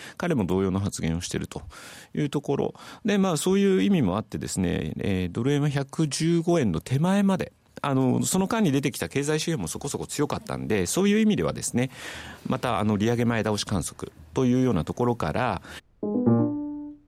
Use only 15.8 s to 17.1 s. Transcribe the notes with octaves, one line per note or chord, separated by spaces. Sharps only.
G#3
B3
A#2
D4